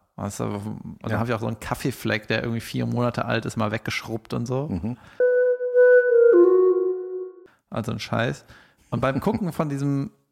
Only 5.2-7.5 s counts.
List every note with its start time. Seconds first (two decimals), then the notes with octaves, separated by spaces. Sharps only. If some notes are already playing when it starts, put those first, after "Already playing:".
Already playing: B4
5.74 B4
6.09 A#4
6.33 F4
6.44 F#4